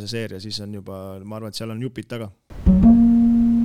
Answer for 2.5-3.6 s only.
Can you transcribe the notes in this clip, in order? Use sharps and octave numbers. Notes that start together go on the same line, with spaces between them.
F#3
A#3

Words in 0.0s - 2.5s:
see seeria, siis on juba, ma arvan, et seal on jupid taga